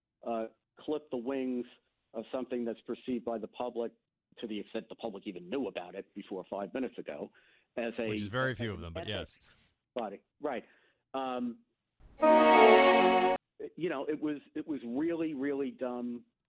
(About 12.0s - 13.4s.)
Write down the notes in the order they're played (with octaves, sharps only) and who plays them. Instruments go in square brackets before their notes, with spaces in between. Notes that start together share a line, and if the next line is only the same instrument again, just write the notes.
[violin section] A#3 C#4 F#4 [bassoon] D#4
[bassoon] D#4
A3
F#3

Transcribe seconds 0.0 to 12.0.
uh, clip the wings of something that's perceived by the public to the extent the public even knew about it before five minutes ago as a which is very few of them, but yes, body. Right. Um,